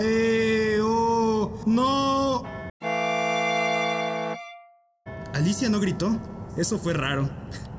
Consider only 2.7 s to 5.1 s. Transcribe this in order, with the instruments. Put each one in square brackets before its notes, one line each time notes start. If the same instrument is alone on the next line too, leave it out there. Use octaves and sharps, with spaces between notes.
[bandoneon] E3 A3 [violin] F5 D6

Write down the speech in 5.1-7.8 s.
Alicia no gritó. Eso fue raro.